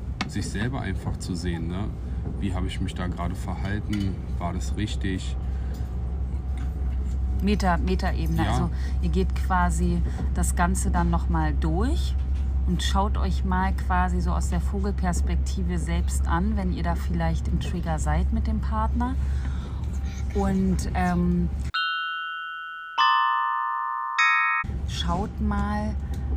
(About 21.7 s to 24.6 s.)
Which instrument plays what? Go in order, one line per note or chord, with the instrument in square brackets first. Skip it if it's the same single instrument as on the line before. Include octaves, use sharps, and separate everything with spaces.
[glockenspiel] E6 F#6 F7 G7
A#5 C6 D6 D#6 A6
D#6 E6 G#6 A#6 C#7 D#7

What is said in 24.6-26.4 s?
schaut mal,